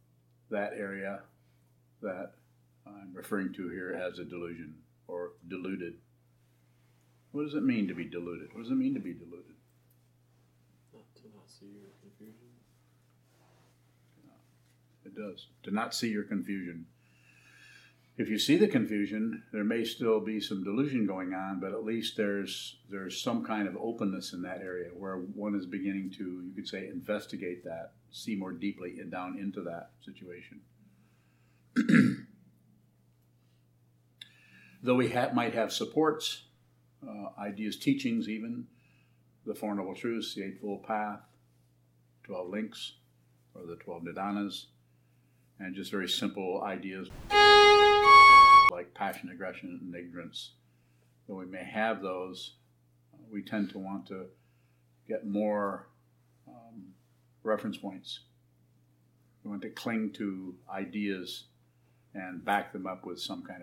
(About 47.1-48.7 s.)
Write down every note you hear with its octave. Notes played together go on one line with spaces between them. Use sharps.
G#4
C#6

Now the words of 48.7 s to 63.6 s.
like passion, aggression, and ignorance. Though we may have those, we tend to want to get more um, reference points. We want to cling to ideas and back them up with some kind